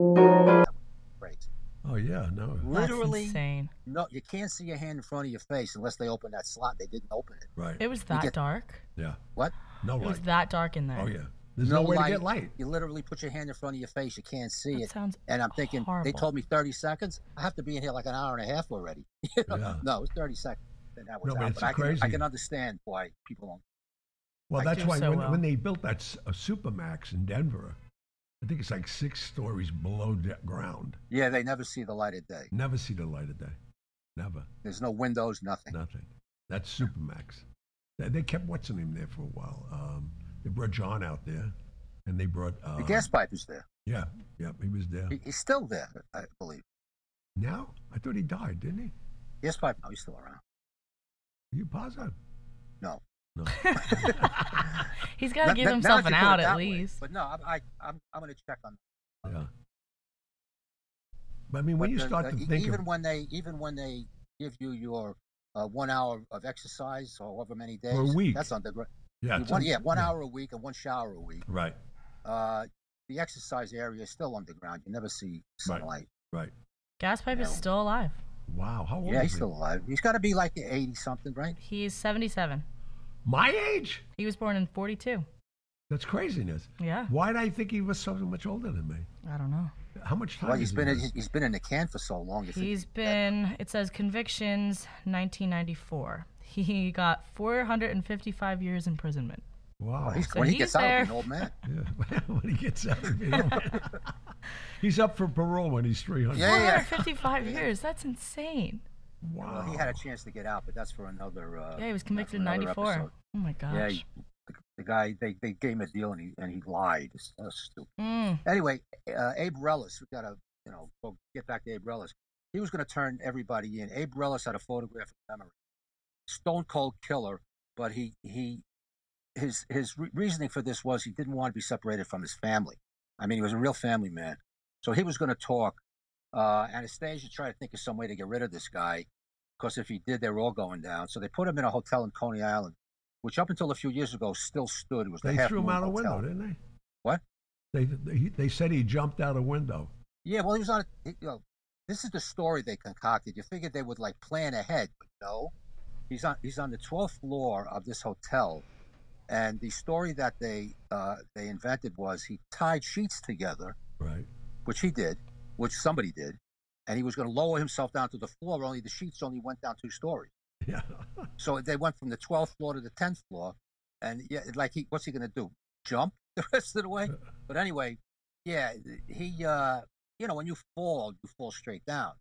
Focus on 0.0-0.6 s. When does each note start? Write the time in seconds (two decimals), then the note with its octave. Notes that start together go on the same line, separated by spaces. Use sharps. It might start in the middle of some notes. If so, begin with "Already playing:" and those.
Already playing: F3
0.16 D#4 F#4 A#4 C#5
0.46 F4 G#4 B4 D5